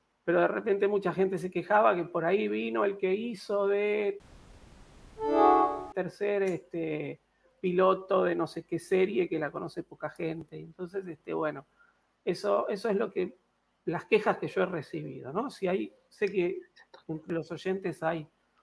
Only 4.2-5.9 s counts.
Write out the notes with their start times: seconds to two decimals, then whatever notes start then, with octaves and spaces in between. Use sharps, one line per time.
5.19 A4
5.23 D4
5.28 E4
5.33 G#4
5.38 F#4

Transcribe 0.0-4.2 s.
Pero de repente mucha gente se quejaba que por ahí vino el que hizo de